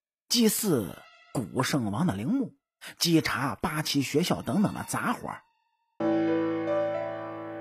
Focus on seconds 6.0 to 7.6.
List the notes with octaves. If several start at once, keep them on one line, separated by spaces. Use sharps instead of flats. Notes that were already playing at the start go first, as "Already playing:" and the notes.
Already playing: A2 E3 D5
B4
D5
E5